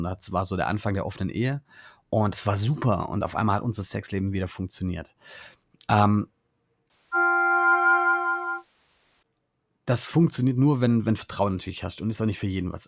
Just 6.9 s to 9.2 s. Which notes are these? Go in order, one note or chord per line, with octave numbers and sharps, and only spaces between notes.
F4 G5 C6 F6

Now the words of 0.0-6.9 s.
Das war so der Anfang der offenen Ehe. Und es war super. Und auf einmal hat unser Sexleben wieder funktioniert. Ähm,